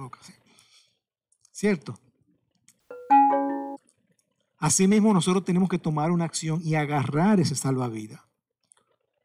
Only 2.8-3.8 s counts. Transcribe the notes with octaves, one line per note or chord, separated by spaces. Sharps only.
B4
C#4 G#5
F4 G#4 C#5
E4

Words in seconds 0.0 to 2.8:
loca. ¿sí? ¿Cierto?